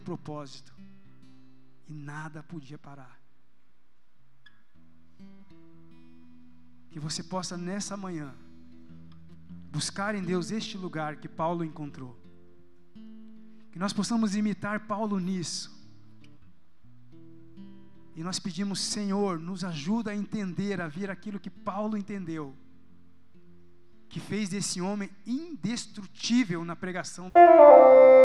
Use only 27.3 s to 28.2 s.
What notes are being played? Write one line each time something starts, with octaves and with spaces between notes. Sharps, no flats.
F4
E4
D4
C4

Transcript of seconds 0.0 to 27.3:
propósito, e nada podia parar. Que você possa nessa manhã buscar em Deus este lugar que Paulo encontrou. Que nós possamos imitar Paulo nisso e nós pedimos, Senhor, nos ajuda a entender, a ver aquilo que Paulo entendeu, que fez desse homem indestrutível na pregação